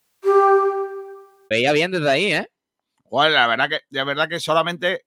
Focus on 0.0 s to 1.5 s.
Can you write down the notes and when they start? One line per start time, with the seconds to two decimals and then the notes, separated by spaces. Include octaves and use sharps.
0.24 G4